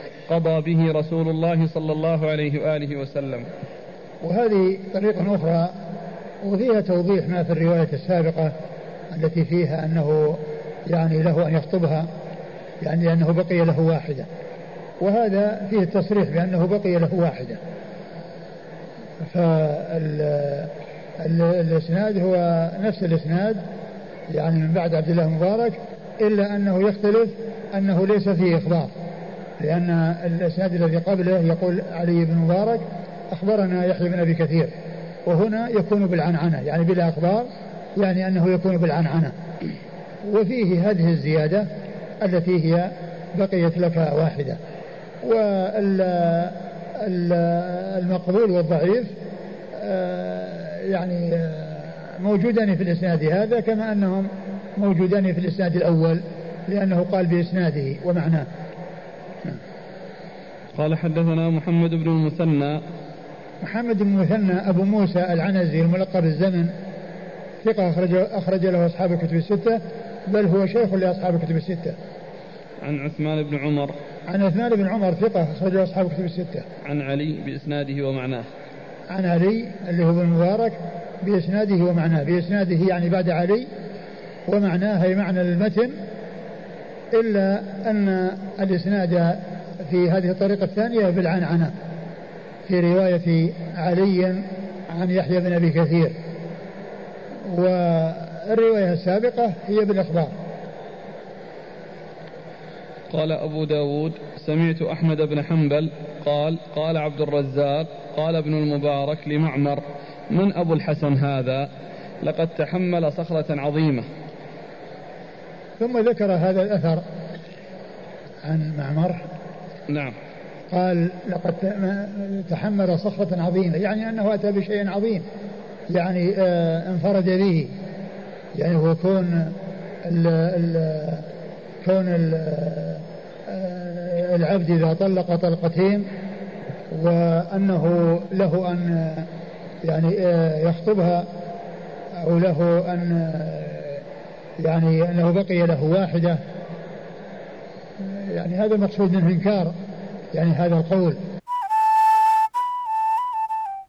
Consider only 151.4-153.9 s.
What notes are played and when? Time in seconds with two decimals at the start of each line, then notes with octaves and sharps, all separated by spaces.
151.48 B5
151.62 G5
151.69 A5
152.54 B5
152.86 A5
153.18 B5
153.33 A5
153.49 A5
153.66 G5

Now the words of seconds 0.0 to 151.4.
قضى به رسول الله صلى الله عليه وآله وسلم. وهذه طريقة أخرى وفيها توضيح ما في الرواية السابقة التي فيها أنه يعني له أن يخطبها يعني أنه بقي له واحدة. وهذا فيه التصريح بأنه بقي له واحدة. فالإسناد هو نفس الإسناد يعني من بعد عبد الله المبارك إلا أنه يختلف أنه ليس فيه إخبار. لأن الإسناد الذي قبله يقول علي بن مبارك أخبرنا يحيى بن أبي كثير. وهنا يكون بالعنعنة يعني بلا أخبار يعني أنه يكون بالعنعنة. وفيه هذه الزيادة التي هي بقيت لك واحدة. والمقبول والضعيف آه، يعني آه، موجودان في الإسناد هذا كما أنهم موجودان في الإسناد الأول لأنه قال بإسناده ومعناه. قال حدثنا محمد بن المثنى. محمد بن المثنى أبو موسى العنزي الملقب الزمن. ثقة أخرج, أخرج له أصحاب الكتب الستة بل هو شيخ لأصحاب الكتب الستة. عن عثمان بن عمر. عن عثمان بن عمر ثقة أخرج له أصحاب الكتب الستة. عن علي بإسناده ومعناه. عن علي اللي هو ابن المبارك بإسناده ومعناه. بإسناده يعني بعد علي ومعناه أي معنى المتن إلا أن الإسناد في هذه الطريقة الثانية بالعنعنة في رواية علي عن يحيى بن أبي كثير والرواية السابقة هي بالإخبار. قال أبو داود سمعت أحمد بن حنبل قال قال عبد الرزاق قال ابن المبارك لمعمر من أبو الحسن هذا؟ لقد تحمل صخرة عظيمة. ثم ذكر هذا الأثر عن معمر. نعم. قال لقد تحمل صخرة عظيمة. يعني أنه أتى بشيء عظيم يعني آه انفرد به. يعني هو كون ال ال كون ال آه، العبد إذا طلق طلقتين وأنه له أن يعني آه، يخطبها أو له أن يعني أنه بقي له واحدة. يعني هذا المقصود منه إنكار يعني هذا القول